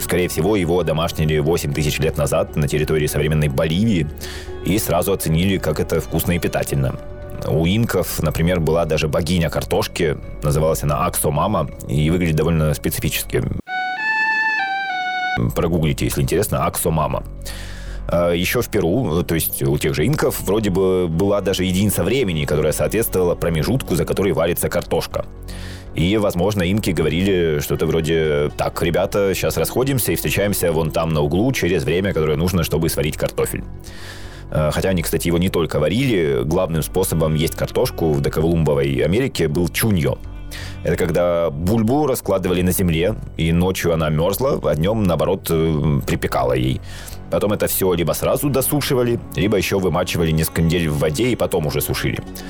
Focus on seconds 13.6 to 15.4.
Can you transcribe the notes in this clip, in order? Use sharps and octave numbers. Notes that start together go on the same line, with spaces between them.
F#5
A5
G5
F#5